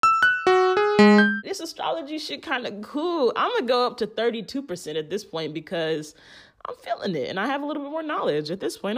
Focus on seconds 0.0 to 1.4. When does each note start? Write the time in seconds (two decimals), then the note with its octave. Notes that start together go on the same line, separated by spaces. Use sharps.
0.03 E6
0.23 F#6
0.47 F#4
0.77 G#4
0.99 G#3
1.18 G6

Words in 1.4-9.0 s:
This astrology shit kind of cool. I'm going to go up to 32% at this point because I'm feeling it and I have a little bit more knowledge at this point.